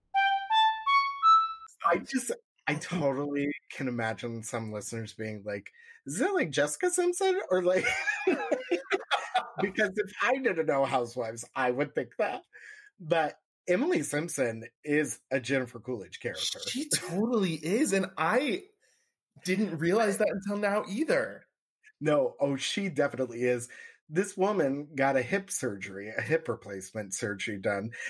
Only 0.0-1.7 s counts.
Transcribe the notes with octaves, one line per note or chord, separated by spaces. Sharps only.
G5
A5
C#6
E6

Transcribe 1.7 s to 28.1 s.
I just, I totally can imagine some listeners being like, is it like Jessica Simpson? Or like, because if I didn't know housewives, I would think that. But Emily Simpson is a Jennifer Coolidge character. She totally is. And I didn't realize that until now either. No, oh, she definitely is. This woman got a hip surgery, a hip replacement surgery done.